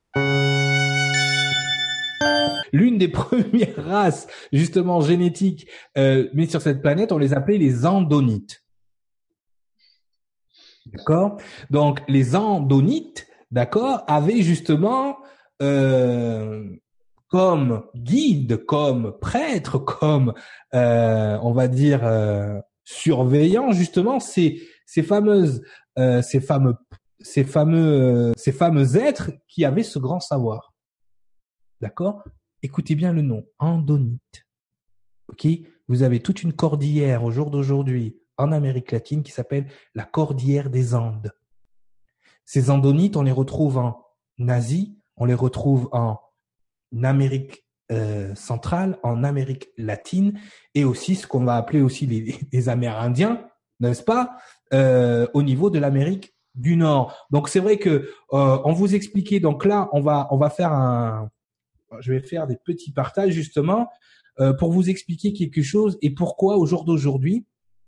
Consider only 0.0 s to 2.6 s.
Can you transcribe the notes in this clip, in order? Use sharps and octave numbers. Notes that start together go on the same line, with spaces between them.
C#3 F#5
A6
D4 F5 G6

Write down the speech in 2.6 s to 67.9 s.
L'une des premières races justement génétiques euh, mais sur cette planète, on les appelait les andonites. D'accord? Donc les andonites, d'accord, avaient justement euh, comme guide, comme prêtre, comme euh, on va dire euh, surveillant justement ces ces fameuses euh, ces fameux ces fameux ces fameux êtres qui avaient ce grand savoir. D'accord? Écoutez bien le nom, Andonite. OK? Vous avez toute une cordillère au jour d'aujourd'hui en Amérique latine qui s'appelle la cordillère des Andes. Ces Andonites, on les retrouve en Asie, on les retrouve en Amérique euh, centrale, en Amérique latine, et aussi ce qu'on va appeler aussi les, les Amérindiens, n'est-ce pas, euh, au niveau de l'Amérique du Nord. Donc c'est vrai que euh, on vous expliquait. Donc là, on va on va faire un, je vais faire des petits partages justement euh, pour vous expliquer quelque chose et pourquoi au jour d'aujourd'hui